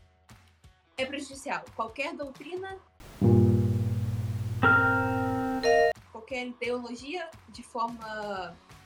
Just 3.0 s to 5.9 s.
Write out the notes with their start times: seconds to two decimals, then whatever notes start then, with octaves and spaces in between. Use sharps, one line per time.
3.22 G2 A#2
4.63 C4 A#4 F6
5.63 A#4 D#5 F5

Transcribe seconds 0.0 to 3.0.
é prejudicial. Qualquer doutrina,